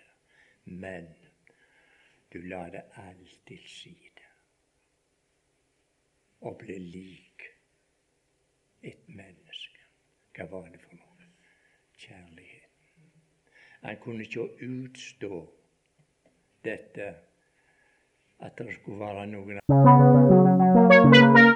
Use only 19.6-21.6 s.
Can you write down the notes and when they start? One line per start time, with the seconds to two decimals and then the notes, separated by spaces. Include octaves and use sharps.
19.69 C#3
19.84 B3
19.99 C#3
20.14 C#3
20.29 F#3
20.44 F#3
20.59 F#3
20.75 A#3
20.90 A#3 C#5
21.04 C#3
21.12 B4
21.20 A#3
21.34 A#3 A#4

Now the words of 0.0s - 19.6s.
det. Men du la det alt til side og ble lik et menneske. Hva var det for noe? Kjærligheten. Han kunne ikke utstå dette at det skulle være noen